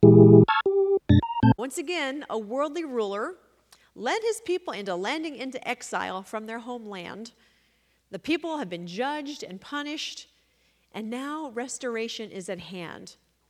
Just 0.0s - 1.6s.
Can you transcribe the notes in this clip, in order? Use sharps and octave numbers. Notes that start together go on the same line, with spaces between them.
A#2 E3 G#3 E4 G4 G#4
A5 C#6 E6 F6 G#6 A6
G4
F#2 B2 G#3 D4 A6 A#6
A#5
A#2 A3 C4 A5 G6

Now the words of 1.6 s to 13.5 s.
Once again, a worldly ruler led his people into landing into exile from their homeland the people have been judged and punished, and now restoration is at hand.